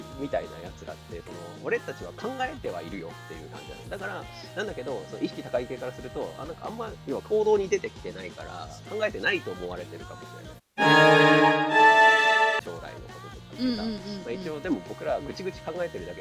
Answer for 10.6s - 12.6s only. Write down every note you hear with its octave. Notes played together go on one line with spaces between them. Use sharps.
D3 D#3 D#4 A#4 G#5 A#5
A4 D5 E5 A5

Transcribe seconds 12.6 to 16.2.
将来のこととかってさ、まあ、一応でも僕らぐちぐち考えてるだけ。